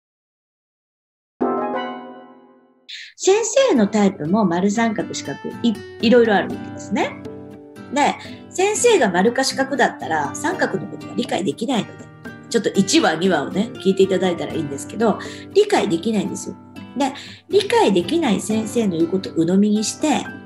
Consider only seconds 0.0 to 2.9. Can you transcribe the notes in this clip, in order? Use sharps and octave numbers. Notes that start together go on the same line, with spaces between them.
B3 C4 D#4 F4 G4 A4
D#5 G#5
C5 F#5 B5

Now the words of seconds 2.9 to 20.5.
先生のタイプも丸三角四角いいろいろあるわけですね。で、先生が丸か四角だったら三角のことは理解できないので、ちょっと1話2話をね、聞いていただいたらいいんですけど、理解できないんですよ。で、理解できない先生の言うことを鵜呑みにして、